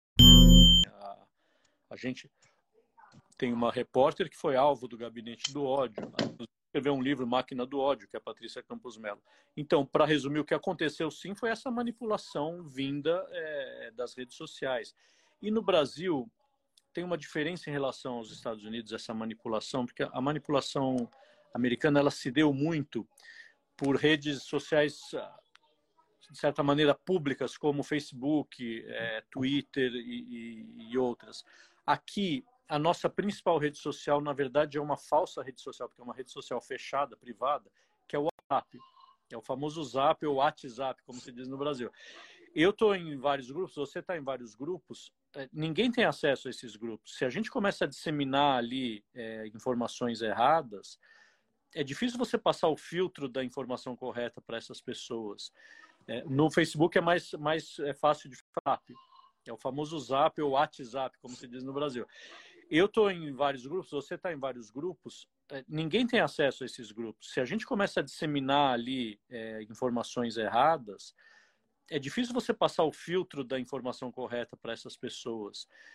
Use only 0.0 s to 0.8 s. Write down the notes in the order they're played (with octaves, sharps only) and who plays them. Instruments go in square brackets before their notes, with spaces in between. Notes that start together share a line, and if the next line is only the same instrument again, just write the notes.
[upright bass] E1 [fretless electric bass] B2 [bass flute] F3 [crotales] G7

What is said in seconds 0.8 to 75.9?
A, a gente tem uma repórter que foi alvo do gabinete do ódio, escreveu um livro, Máquina do Ódio, que é a Patrícia Campos Mello. Então, para resumir, o que aconteceu sim foi essa manipulação vinda é, das redes sociais. E no Brasil, tem uma diferença em relação aos Estados Unidos, essa manipulação, porque a manipulação americana ela se deu muito por redes sociais, de certa maneira, públicas, como Facebook, é, Twitter e, e, e outras. Aqui, a nossa principal rede social, na verdade, é uma falsa rede social, porque é uma rede social fechada, privada, que é o WhatsApp. É o famoso Zap ou WhatsApp, como se diz no Brasil. Eu estou em vários grupos, você está em vários grupos, é, ninguém tem acesso a esses grupos. Se a gente começa a disseminar ali é, informações erradas, é difícil você passar o filtro da informação correta para essas pessoas. É, no Facebook é mais, mais é fácil de falar. É o famoso Zap ou WhatsApp, como se diz no Brasil. Eu estou em vários grupos, você está em vários grupos, é, ninguém tem acesso a esses grupos. Se a gente começa a disseminar ali é, informações erradas, é difícil você passar o filtro da informação correta para essas pessoas.